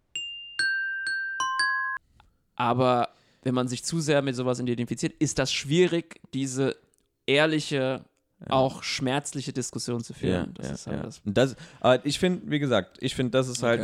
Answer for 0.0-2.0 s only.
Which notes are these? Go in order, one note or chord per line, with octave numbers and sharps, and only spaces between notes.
F7
G6
G6
C6
G#6